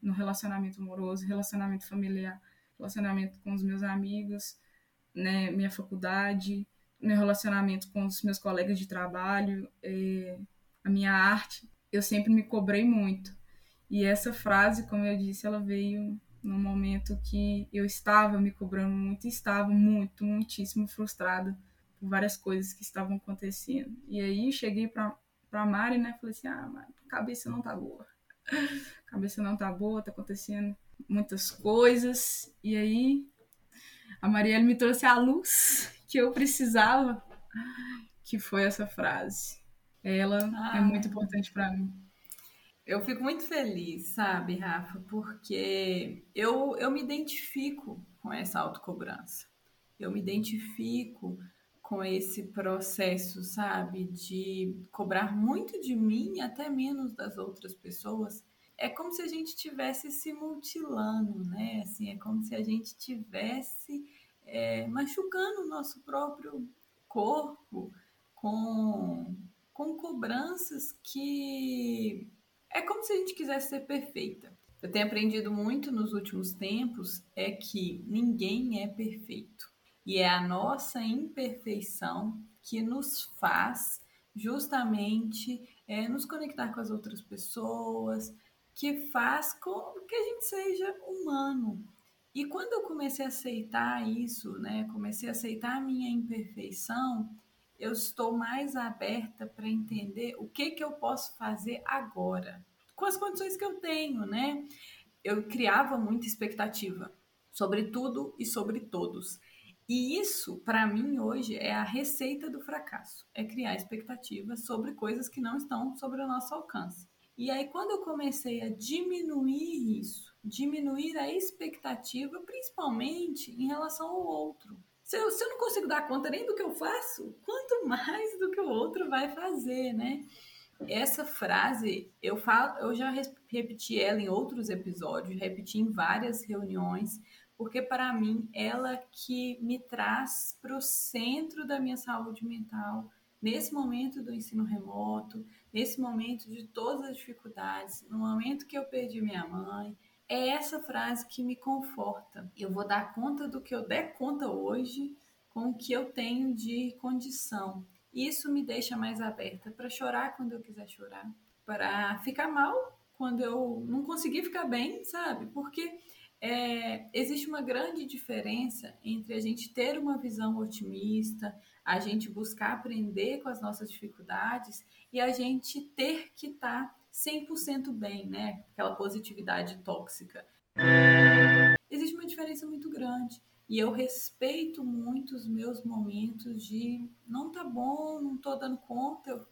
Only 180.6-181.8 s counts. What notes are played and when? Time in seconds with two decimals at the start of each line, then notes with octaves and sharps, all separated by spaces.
180.78 C3 E3 A6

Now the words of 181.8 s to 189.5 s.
Existe uma diferença muito grande. E eu respeito muito os meus momentos de não tá bom, não tô dando conta.